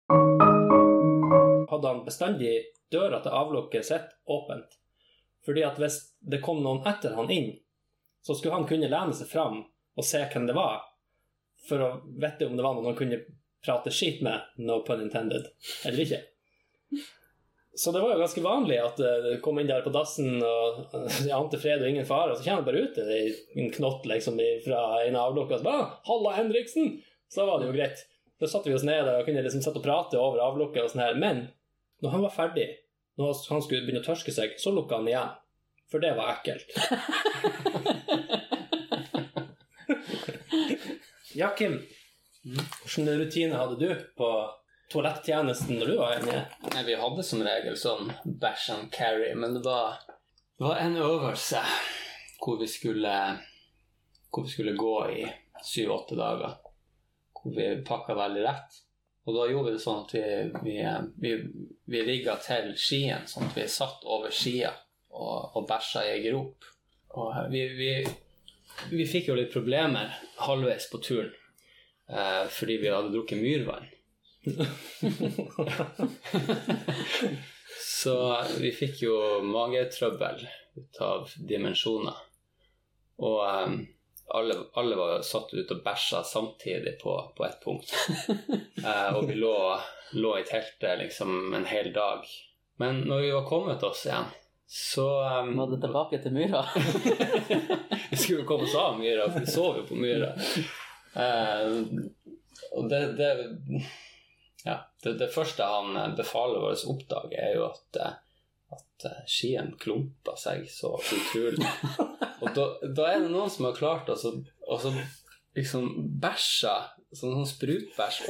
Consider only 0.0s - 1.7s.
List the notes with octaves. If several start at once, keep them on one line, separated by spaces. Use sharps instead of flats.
D#3 C#5 C#6
G#3 D#5 D#6
D#4 C#5 C#6
D#3
C6
D#3 C#5 C#6